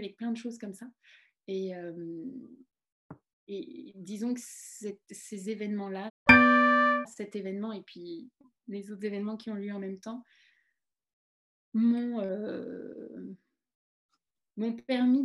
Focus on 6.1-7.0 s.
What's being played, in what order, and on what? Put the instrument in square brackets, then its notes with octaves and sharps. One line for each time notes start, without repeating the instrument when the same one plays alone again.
[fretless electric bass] B3 [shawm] D5 [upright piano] G6 A6 D7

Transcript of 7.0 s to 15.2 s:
cet événement et puis les autres événements qui ont lieu en même temps, m'ont permis